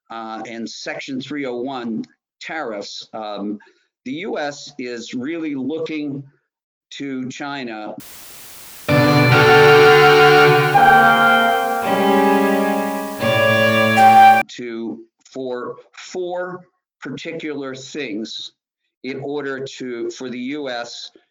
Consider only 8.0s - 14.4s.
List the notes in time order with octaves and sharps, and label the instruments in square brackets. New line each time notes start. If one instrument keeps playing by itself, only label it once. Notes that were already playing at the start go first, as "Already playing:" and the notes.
[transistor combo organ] B2 D3 [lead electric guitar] D5
[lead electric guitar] D3 A4 [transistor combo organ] F#4 G5 F6
[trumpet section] G#3 A#3 C4 F5 G5
[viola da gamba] G3 G#3 C#4
A2 C#5 D5
[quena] G5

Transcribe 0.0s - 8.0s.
Uh, and Section 301 tariffs, um, the U.S. is really looking to China